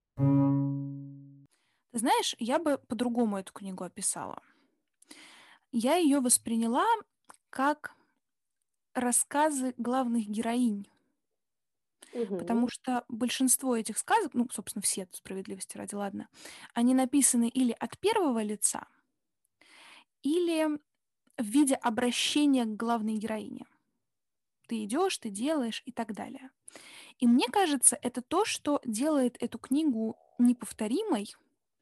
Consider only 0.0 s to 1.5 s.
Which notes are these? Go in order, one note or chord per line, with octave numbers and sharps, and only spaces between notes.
C#3